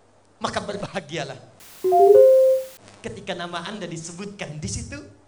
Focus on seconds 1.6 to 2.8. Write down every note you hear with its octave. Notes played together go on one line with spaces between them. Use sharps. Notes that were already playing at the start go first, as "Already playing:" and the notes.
F#4
F5
G4
G#4
C5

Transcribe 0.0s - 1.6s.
maka berbahagialah